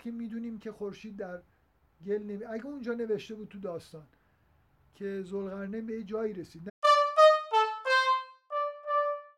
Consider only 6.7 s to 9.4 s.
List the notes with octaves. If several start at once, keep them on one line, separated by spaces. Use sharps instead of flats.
D5
D#5
A4
C5
D5
D5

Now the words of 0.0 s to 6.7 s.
که می‌دونیم که خورشید در گل نمی اگه اونجا نوشته بود تو داستان. که زلقرنین به جایی رسید